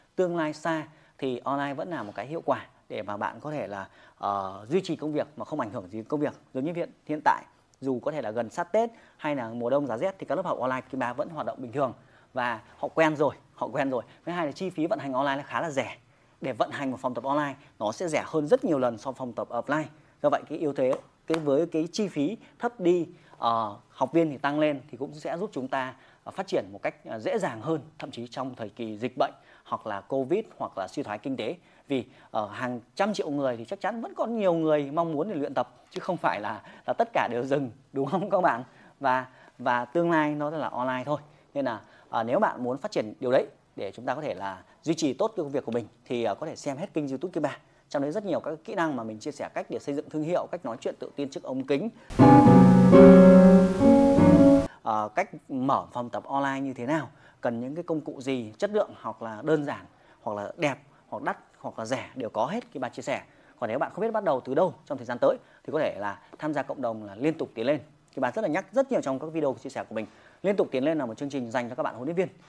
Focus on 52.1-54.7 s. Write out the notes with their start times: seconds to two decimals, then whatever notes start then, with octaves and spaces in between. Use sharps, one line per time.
52.19 C3 D#3 B3 D4 F#4 G#5
52.45 C3 F#3 B3
52.92 F#3 G3 C4 F#4 C#5
53.80 A#3 C#4
54.17 F#2 E3 F#3 D4
54.39 C#4